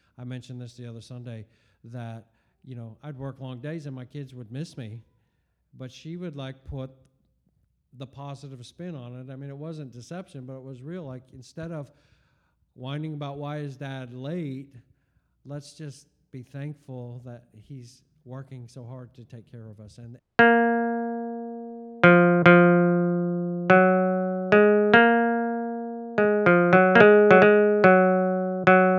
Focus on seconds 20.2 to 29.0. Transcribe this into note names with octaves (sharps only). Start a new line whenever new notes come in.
A#3
F3
F3
F#3
G#3
A#3
G#3
F3
F#3
A#3
G#3
F#3
G#3
F#3
F#3